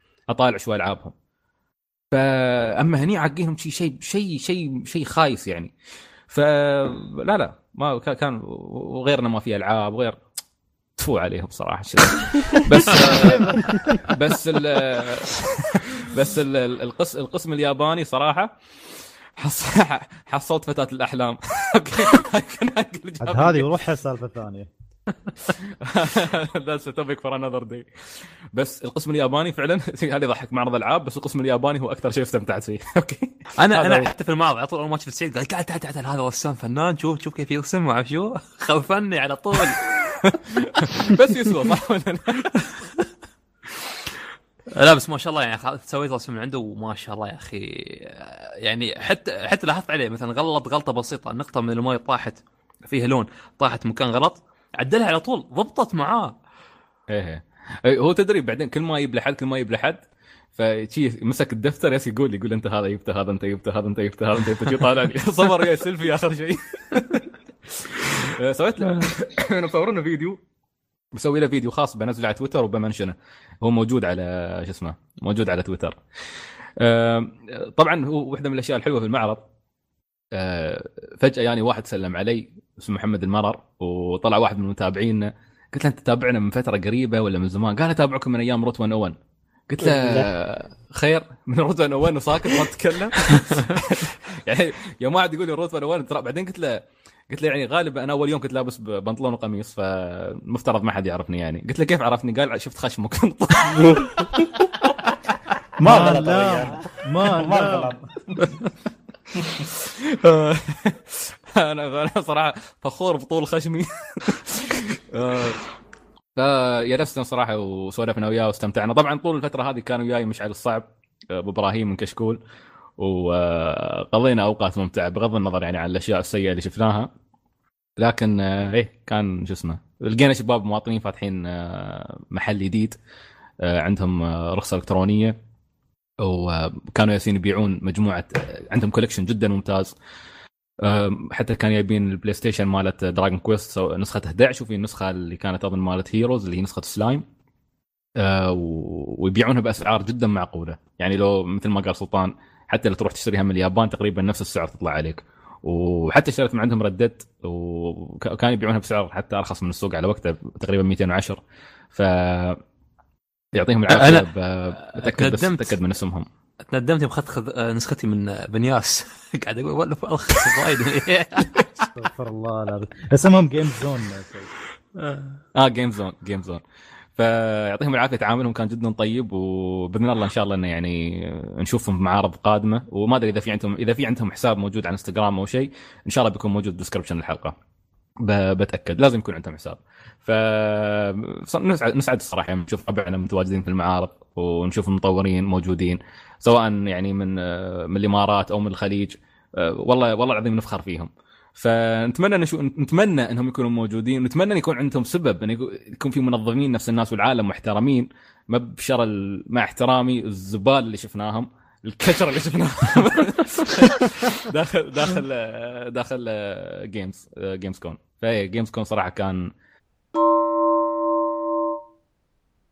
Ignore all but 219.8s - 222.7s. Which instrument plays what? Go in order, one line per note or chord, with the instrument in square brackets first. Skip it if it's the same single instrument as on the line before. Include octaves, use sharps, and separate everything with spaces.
[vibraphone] E4 D5 A#5 C6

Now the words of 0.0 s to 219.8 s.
أطالع شوي ألعابهم فأما هني عاقينهم شيء شيء شيء شيء شيء خايس يعني فلا لا ما كا- كان وغيرنا ما في ألعاب وغير تفو عليهم صراحة شو. بس بس ال بس ال- القسم الياباني صراحة. حصلت فتاة الأحلام. هذه وروحها سالفه ثانية that's topic for another day بس القسم الياباني فعلا هذا يضحك معرض ألعاب بس القسم الياباني هو أكثر شيء استمتعت فيه. أوكي. أنا أنا. حتى في المعرض على طول أول ما شفت سعيد قال تعال تعال تعال هذا رسام فنان شوف شوف كيف يرسم ما اعرف شو؟ خوفني على طول. بس يسوى صح ولا لا؟ لا بس ما شاء الله يعني سويت رسم من عنده وما شاء الله يا أخي. يعني حتى حتى لاحظت عليه مثلا غلط غلطة بسيطة نقطة من الماء طاحت فيها لون طاحت مكان غلط عدلها على طول ضبطت معاه. إيه إيه، هو تدري بعدين كل ما يجيب لحد كل ما يجيب لحد في شي مسك الدفتر ياس يقول يقول أنت هذا جبته هذا أنت جبته هذا أنت جبته هذا أنت جبته طالعني صور وياي سيلفي اخر شيء آه، سويت له أنا فيديو. بسوي له فيديو خاص بنزله على تويتر وبمنشنه. هو موجود على شو اسمه موجود على تويتر. طبعا هو واحدة من الأشياء الحلوة في المعرض آه، فجأة يعني واحد سلم علي اسمه محمد المرر وطلع واحد من متابعينا قلت له أنت تتابعنا من فترة قريبة ولا من زمان؟ قال أتابعكم من أيام Route 101 قلت له خير من Route 101 وساكت ما تتكلم. يعني يوم واحد يقول لي Route 101 ترى بعدين قلت له قلت له يعني غالبا أنا أول يوم كنت لابس بنطلون وقميص فمفترض ما حد يعرفني يعني. قلت له كيف عرفني؟ قال شفت خشمك. ما غلط. لا. ما ما غلط. أنا أنا صراحة فخور بطول خشمي. آه، فجلسنا صراحة وسولفنا وياه واستمتعنا. طبعا طول الفترة هذه كان وياي مشعل الصعب آه، أبو إبراهيم من كشكول. وقضينا أوقات ممتعة بغض النظر يعني عن الأشياء السيئة اللي شفناها. لكن آه، إيه كان شو اسمه لقينا شباب مواطنين فاتحين آه، محل جديد آه، عندهم رخصة إلكترونية. وكانوا ياسين يبيعون مجموعة عندهم collection جدا ممتاز. حتى كانوا جايبين ال PlayStation مالت Dragon Quest نسخة 11 وفي النسخة اللي كانت أظن مالت Heroes اللي هي نسخة سلايم ويبيعونها بأسعار جدا معقولة. يعني لو مثل ما قال سلطان حتى لو تروح تشتريها من اليابان تقريبا نفس السعر تطلع عليك. وحتى اشتريت من عندهم Red Dead وكانوا يبيعونها بسعر حتى أرخص من السوق على وقتها تقريبا 210 ف يعطيهم العافية بتأكد بس تندمت. بتأكد من اسمهم تندمت يوم اخذت خذ- نسختي من بنياس. قاعد أقول والله أرخص وايد. استغفر الله العظيم. اسمهم جيم زون آه. جيم زون جيم زون فيعطيهم العافية تعاملهم كان جدا طيب وبإذن الله إن شاء الله إنه يعني نشوفهم في معارض قادمة. وما أدري إذا في عندهم إذا في عندهم حساب موجود على إنستغرام أو شيء إن شاء الله بيكون موجود description الحلقة بتأكد. لازم يكون عندهم حساب. ف نسعد نسعد الصراحة يعني نشوف ربعنا متواجدين في المعارض ونشوف المطورين موجودين سواء يعني من من الإمارات أو من الخليج. آه، والله والله العظيم نفخر فيهم. فنتمنى نشو... نتمنى إنهم يكونوا موجودين ونتمنى إن يكون عندهم سبب إن يكون- في منظمين نفس الناس والعالم محترمين. ما بشر. مع احترامي الزبال اللي شفناهم الكشر اللي شفناهم. داخل داخل داخل Games Games Con فاي Games Con صراحة كان